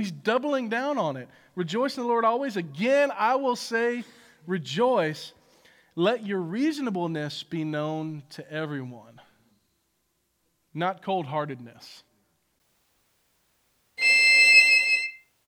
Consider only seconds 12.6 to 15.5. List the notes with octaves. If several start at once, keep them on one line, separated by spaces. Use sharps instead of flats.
C7 E7